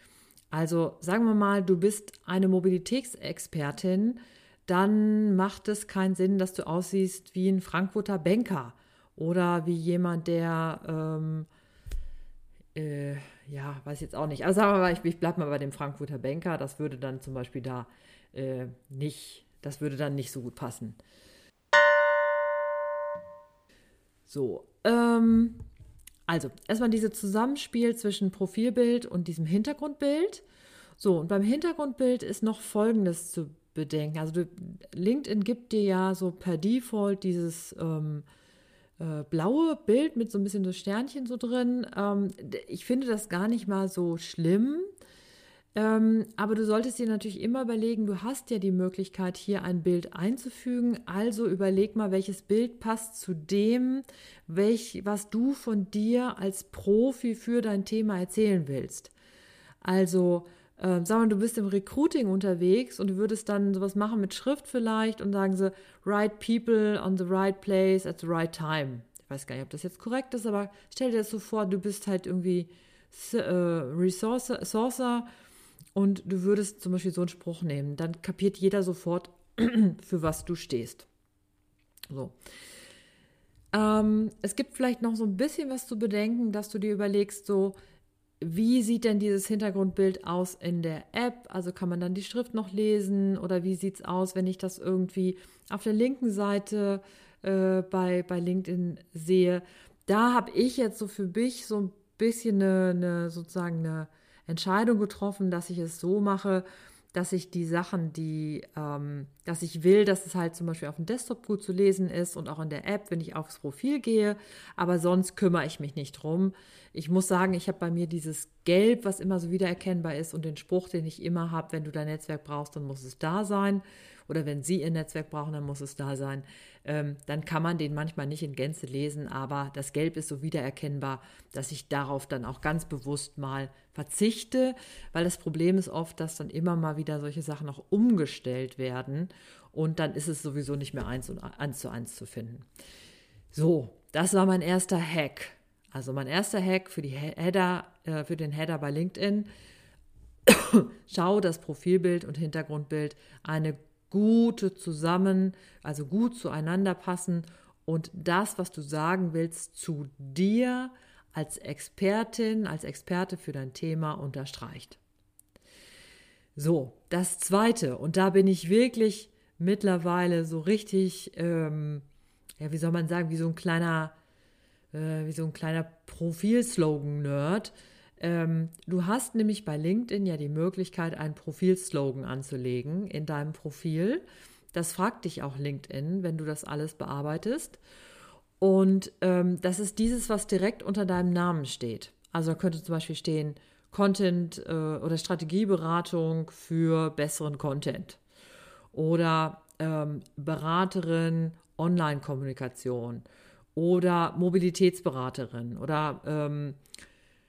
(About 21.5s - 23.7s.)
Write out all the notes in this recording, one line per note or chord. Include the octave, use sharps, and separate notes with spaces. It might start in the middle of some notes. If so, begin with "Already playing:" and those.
D5 A#5 C6 F#6 A6 A#6